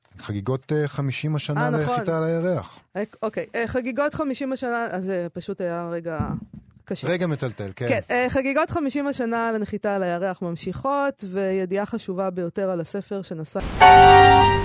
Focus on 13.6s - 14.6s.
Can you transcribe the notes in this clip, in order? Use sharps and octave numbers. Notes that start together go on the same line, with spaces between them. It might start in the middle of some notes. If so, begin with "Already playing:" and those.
G1 C#4 G4 F#5 A5 A#5